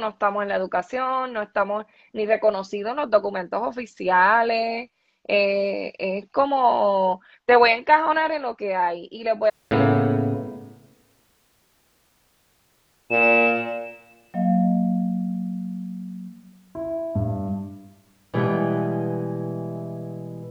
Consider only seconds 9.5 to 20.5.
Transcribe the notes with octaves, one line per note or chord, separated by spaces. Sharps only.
A2 C#3 A#3 B3
A#2 E7
F#3 A#3 D#5 F5
E4
G2
B2 E3 G3 G#3 B3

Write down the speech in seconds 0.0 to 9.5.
no estamos en la educación, no estamos ni reconocidos en los documentos oficiales. Eh, es como, te voy a encajonar en lo que hay. Y les voy